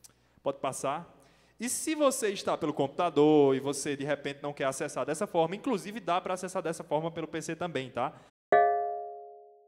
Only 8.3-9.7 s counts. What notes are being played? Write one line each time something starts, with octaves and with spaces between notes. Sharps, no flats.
G#4 C#5 D#5 F5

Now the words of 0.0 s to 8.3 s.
Pode passar. E se você está pelo computador e você de repente não quer acessar dessa forma, inclusive dá para acessar dessa forma pelo PC também, tá?